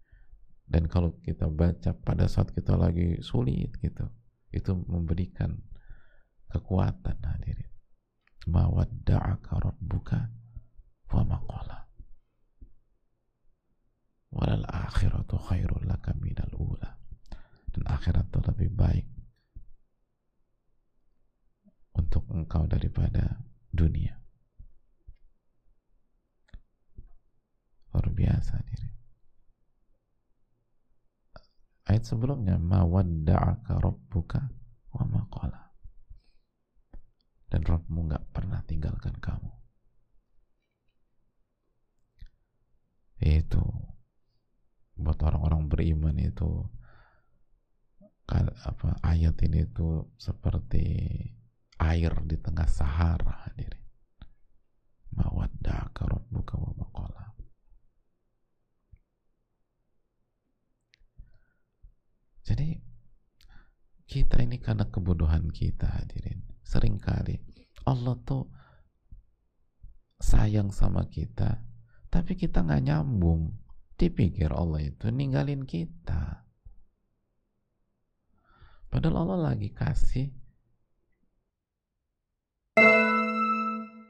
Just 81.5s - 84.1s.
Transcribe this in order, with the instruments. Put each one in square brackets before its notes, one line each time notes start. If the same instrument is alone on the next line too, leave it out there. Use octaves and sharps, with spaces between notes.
[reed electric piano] A3 [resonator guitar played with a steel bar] B4 E5 [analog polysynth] E6 [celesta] C7